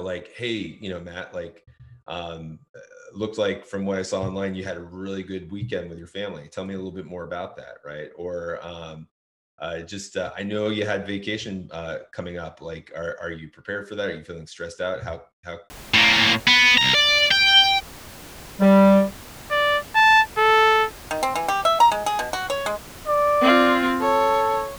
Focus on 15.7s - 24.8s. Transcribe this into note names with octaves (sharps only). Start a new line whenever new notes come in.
A2 A#3
B3
C2 A#5
D5
G5
G3
D5
A5
A4
D#3
C4
E3
G4
E5
A#5
G#3
G#4
B2
F#4
C#5
G#3
D5
C4 F4
A4 C#5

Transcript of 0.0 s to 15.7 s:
like hey you know matt like um looked like from what i saw online you had a really good weekend with your family tell me a little bit more about that right or um uh, just uh, I know you had vacation uh, coming up. Like, are are you prepared for that? Are you feeling stressed out? How how